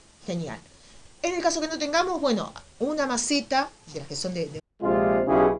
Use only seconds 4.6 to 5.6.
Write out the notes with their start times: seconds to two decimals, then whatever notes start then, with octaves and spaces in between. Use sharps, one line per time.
4.82 A#1 C3 G#3 F4
5.26 B1 C#3 E4 G4 G#4